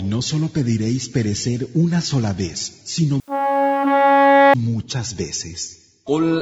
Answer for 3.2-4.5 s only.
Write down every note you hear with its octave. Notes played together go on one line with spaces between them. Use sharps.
C#4
C#4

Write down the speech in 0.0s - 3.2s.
no solo pediréis perecer una sola vez, sino